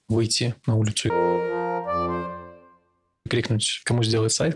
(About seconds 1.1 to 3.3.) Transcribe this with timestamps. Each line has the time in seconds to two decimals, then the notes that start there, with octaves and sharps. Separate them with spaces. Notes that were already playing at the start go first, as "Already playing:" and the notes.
Already playing: F2 A#4
1.44 F3
1.86 F2 D5
2.08 C5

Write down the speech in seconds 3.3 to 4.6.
и крикнуть, кому сделать сайт,